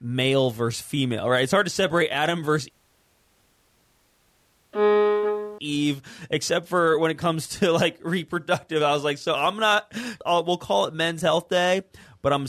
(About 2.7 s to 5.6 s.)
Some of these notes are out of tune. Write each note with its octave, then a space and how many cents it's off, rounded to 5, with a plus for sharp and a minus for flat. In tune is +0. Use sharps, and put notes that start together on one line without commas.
G#3 +10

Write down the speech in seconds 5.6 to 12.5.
Eve, except for when it comes to like reproductive. I was like, so I'm not. We'll call it Men's Health Day, but I'm gonna